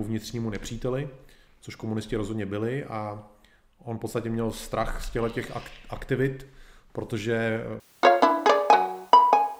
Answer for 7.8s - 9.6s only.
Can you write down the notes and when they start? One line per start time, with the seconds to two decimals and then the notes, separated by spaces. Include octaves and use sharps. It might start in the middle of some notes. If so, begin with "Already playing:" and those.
8.03 F4 C#5 F5
8.22 D4 E4
8.46 G#4 D5
8.70 F#3 G#5
9.13 B5
9.33 G#5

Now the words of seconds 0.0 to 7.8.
vnitřnímu nepříteli, což komunisti rozhodně byli a on v podstatě měl strach z těch aktivit, protože